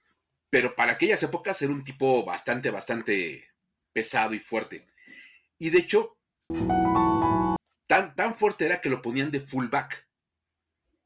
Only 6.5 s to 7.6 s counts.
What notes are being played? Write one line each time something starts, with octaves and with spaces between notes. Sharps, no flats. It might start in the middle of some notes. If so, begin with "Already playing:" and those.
Already playing: E2 E3
B1
F#5
A2
B5
E3 A5 C#6
B1
G#5 B5
B1